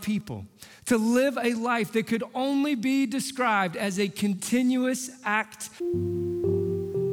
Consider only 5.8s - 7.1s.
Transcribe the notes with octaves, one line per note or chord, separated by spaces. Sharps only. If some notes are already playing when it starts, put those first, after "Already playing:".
Already playing: F4
G2 F3 B3
G2 F3 B3 G4
C3 F3 G4